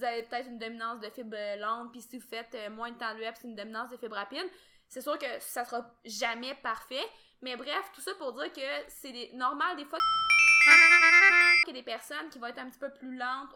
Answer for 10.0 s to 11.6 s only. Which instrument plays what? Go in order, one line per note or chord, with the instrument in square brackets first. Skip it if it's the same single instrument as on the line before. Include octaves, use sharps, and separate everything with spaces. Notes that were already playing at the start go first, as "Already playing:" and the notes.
Already playing: [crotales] E6
D7
E7
D7
C7
[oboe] D4
[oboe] E4 [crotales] D7
[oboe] F4
E4
F4
E4
F4
G4
F4
[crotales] C7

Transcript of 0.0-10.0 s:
avez peut-être une dominance de fibre lente, puis si vous faites euh, moins de temps de reps, une dominance de fibre rapide. C'est sûr que ça sera jamais parfait, mais bref, tout ça pour dire que c'est normal des fois